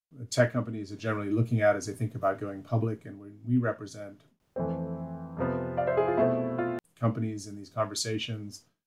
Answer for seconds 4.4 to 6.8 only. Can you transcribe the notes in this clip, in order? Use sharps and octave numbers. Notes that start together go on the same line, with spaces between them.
F2 E3 A3 C4
F2 C3 F3 B3
D5 F5
C5 E5
E4 G#4
F4
B2 A3 C4 E4
F4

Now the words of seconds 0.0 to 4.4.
tech companies are generally looking at as they think about going public. And when we represent